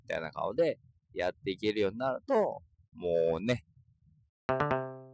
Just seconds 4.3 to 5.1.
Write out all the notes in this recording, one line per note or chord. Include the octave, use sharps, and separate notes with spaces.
C3
D3
C3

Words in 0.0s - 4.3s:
みたいな顔でやっていけるようになると、もうね、